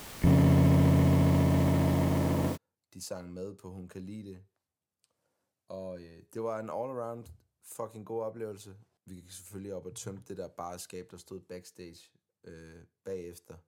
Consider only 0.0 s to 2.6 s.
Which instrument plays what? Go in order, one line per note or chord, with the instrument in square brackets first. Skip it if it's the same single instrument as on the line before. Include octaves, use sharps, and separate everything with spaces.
[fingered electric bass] F2 C#3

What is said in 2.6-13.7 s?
de sang med på Hun kan lide det. Og øh, det var en all-around fucking god oplevelse. Vi gik selvfølgelig op og tømte det der barskab, der stod backstage øh, bagefter.